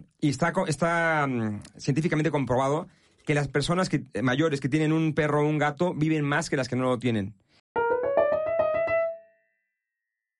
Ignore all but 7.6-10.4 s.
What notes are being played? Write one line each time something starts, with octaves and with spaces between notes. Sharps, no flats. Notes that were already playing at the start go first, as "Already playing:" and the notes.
A#4
B4
C#5
D5
D#5
E5
D#5
E5
E5